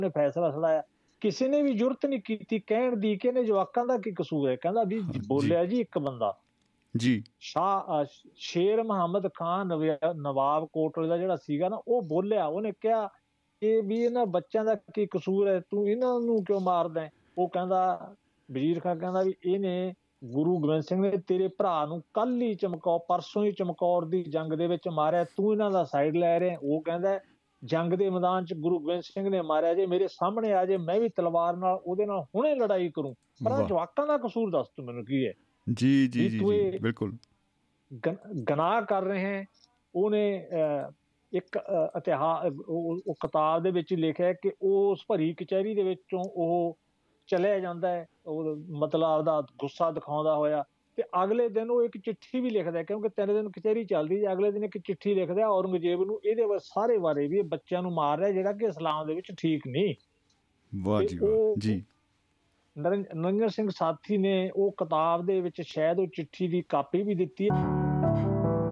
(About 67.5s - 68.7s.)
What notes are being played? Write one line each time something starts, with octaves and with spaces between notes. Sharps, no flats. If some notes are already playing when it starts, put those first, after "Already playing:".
Already playing: D2 F#3 F#5
D2
D2
A2 E5
G3
E3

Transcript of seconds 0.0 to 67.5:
ਨੇ ਫੈਸਲਾ ਸੁਣਾਇਆ ਕਿਸੇ ਨੇ ਵੀ ਜ਼ਰੂਰਤ ਨਹੀਂ ਕੀਤੀ ਕਹਿਣ ਦੀ ਕਿ ਇਹਨੇ ਜਵਾਕਾਂ ਦਾ ਕੀ ਕਸੂਰ ਹੈ ਕਹਿੰਦਾ ਵੀ। ਬੋਲਿਆ ਜੀ ਇੱਕ ਬੰਦਾ ਜੀ। ਅ, ਸ਼ੇਰ ਮੁਹੰਮਦ ਖਾਨ ਨਵਾਬ ਕੋਟਲੇ ਦਾ ਜਿਹੜਾ ਸੀਗਾ ਨਾ ਉਹ ਬੋਲਿਆ ਉਹਨੇ ਕਿਹਾ ਕਿ ਵੀ ਇਹਨਾਂ ਬੱਚਿਆਂ ਦਾ ਕੀ ਕਸੂਰ ਹੈ? ਤੂੰ ਇਹਨਾਂ ਨੂੰ ਕਿਉਂ ਮਾਰਦਾ? ਉਹ ਕਹਿੰਦਾ ਵਜ਼ੀਰ ਖਾਨ ਕਹਿੰਦਾ ਵੀ ਇਹਨੇ ਗੁਰੂ ਗੋਬਿੰਦ ਸਿੰਘ ਨੇ ਤੇਰੇ ਭਰਾ ਨੂੰ ਕੱਲ ਹੀ ਚਮਕੌਰ ਪਰਸੋਂ ਹੀ ਚਮਕੌਰ ਦੀ ਜੰਗ ਦੇ ਵਿੱਚ ਮਾਰਿਆ ਤੂੰ ਇਹਨਾਂ ਦਾ ਸਾਈਡ ਲੈ ਰਿਹਾ ਉਹ ਕਹਿੰਦਾ ਜੰਗ ਦੇ ਮੈਦਾਨ 'ਚ ਗੁਰੂ ਗੋਬਿੰਦ ਸਿੰਘ ਨੇ ਮਾਰਿਆ ਜੇ ਮੇਰੇ ਸਾਹਮਣੇ ਆ ਜੇ ਮੈਂ ਵੀ ਤਲਵਾਰ ਨਾਲ ਉਹਦੇ ਨਾਲ ਹੁਣੇ ਲੜਾਈ ਕਰੂੰ। ਪਰ ਜਵਾਕਾਂ ਦਾ ਕਸੂਰ ਦੱਸ ਤੂੰ ਮੈਨੂੰ ਕੀ ਹੈ? ਜੀ ਜੀ ਜੀ ਤੂੰ ਜੀ ਇਹ- ਬਿਲਕੁਲ। ਗਨ- ਗਨਾਹ ਕਰ ਰਹੇ ਹੈ। ਉਹਨੇ ਇੱਕ ਇਤਿਹਾਸ ਉਹ ਕਿਤਾਬ ਦੇ ਵਿੱਚ ਲਿਖਿਆ ਹੈ ਕਿ ਉਸ ਭਰੀ ਕਚਹਿਰੀ ਦੇ ਵਿੱਚੋਂ ਉਹ ਚਲਿਆ ਜਾਂਦਾ ਹੈ। ਉਹ ਮਤਲਬ ਆਪਦਾ ਗੁੱਸਾ ਦਿਖਾਉਂਦਾ ਹੋਇਆ। ਤੇ ਅਗਲੇ ਦਿਨ ਉਹ ਇੱਕ ਚਿੱਠੀ ਵੀ ਲਿਖਦਾ ਕਿਉਂਕਿ ਤਿੰਨ ਦਿਨ ਕਚਹਿਰੀ ਚੱਲਦੀ ਹੈ। ਅਗਲੇ ਦਿਨ ਇੱਕ ਚਿੱਠੀ ਲਿਖਦਾ ਔਰੰਗਜ਼ੇਬ ਨੂੰ ਇਹਦੇ ਬਾਰੇ ਸਾਰੇ ਬਾਰੇ ਵੀ ਇਹ ਬੱਚਿਆਂ ਨੂੰ ਮਾਰ ਰਿਹਾ ਜਿਹੜਾ ਕਿ ਇਸਲਾਮ ਦੇ ਵਿੱਚ ਠੀਕ ਨਹੀਂ। ਵਾਹ ਜੀ ਵਾਹ ਜੀ। ਨਰਿੰਦਰ ਸਿੰਘ ਸਾਥੀ ਨੇ ਉਹ ਕਿਤਾਬ ਦੇ ਵਿੱਚ ਸ਼ਾਇਦ ਉਹ ਚਿੱਠੀ ਦੀ ਕਾਪੀ ਵੀ ਦਿੱਤੀ